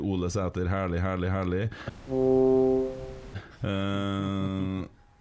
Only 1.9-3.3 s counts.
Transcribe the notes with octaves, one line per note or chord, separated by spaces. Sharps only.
C3